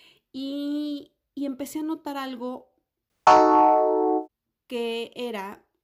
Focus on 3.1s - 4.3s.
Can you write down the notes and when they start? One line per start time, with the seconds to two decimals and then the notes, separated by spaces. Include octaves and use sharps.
3.27 D#4 F#4 A4